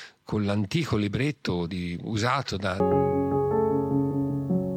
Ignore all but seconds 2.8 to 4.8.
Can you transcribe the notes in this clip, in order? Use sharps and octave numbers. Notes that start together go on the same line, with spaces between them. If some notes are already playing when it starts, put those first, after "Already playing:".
Already playing: F#2 F#3 G#4 C#5
C#3 G#4
C#3
C#3 G#4
A3 A4
C#3
C#3
C#3
C#3
F#3